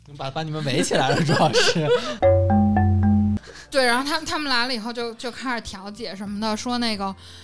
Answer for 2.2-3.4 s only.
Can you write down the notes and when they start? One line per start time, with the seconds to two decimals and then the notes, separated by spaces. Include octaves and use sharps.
2.23 F#2 C#5
2.50 G#3
2.77 F#2
3.03 G#3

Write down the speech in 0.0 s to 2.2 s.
把把你们围起来了，主要是